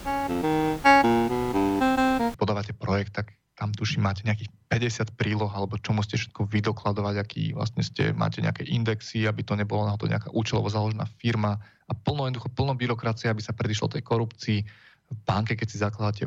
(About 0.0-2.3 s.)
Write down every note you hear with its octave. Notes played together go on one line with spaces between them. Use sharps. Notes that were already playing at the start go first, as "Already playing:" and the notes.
C#4
F2
D#3
C#4
A#2
B2
G2
C4
C4
A#3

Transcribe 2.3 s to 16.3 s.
podávate projekt, tak tam tuším máte nejakých 50 príloh, alebo čo musíte všetko vydokladovať, aký vlastne ste, máte nejaké indexy, aby to nebolo na to nejaká účelovo založená firma a plno, jednoducho, plno byrokracie, aby sa predišlo tej korupcii. V banke, keď si zakladáte